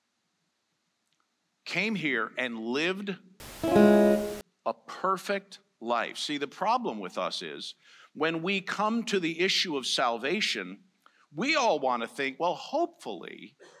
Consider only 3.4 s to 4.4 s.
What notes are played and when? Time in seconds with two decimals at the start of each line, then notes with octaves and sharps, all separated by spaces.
3.64 E4
3.68 C#4
3.72 F4
3.76 G#3